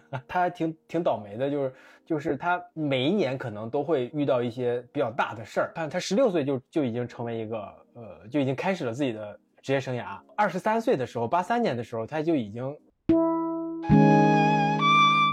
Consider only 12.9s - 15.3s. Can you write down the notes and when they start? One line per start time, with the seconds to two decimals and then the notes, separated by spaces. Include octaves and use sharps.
13.09 E4
13.90 D#3 G#3 C#4 G#5
14.82 D6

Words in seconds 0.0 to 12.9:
他还挺挺倒霉的，就是就是他每一年可能都会遇到一些比较大的事儿，看他十六岁就就已经成为一个呃就已经开始了自己的。职业生涯，二十三岁的时候，八三年的时候，他就已经